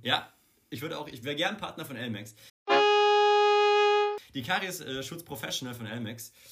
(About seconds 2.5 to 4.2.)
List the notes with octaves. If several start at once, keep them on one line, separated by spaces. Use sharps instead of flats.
C#4 F4 G#4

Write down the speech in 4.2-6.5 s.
Die Karies äh, Schutz Professional von Elmex